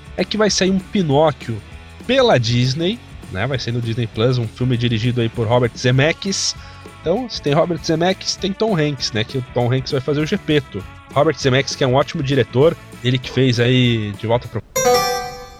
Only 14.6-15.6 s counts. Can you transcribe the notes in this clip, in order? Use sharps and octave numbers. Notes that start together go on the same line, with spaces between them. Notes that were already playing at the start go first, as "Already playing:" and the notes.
C5
B3
G4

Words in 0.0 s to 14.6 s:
é que vai sair um Pinóquio pela Disney, né? Vai ser no Disney Plus, um filme dirigido aí por Robert Zemeckis. Então, se tem Robert Zemeckis, tem Tom Hanks, né? Que o Tom Hanks vai fazer o Gepeto. Robert Zemeckis, que é um ótimo diretor, ele que fez aí De Volta para o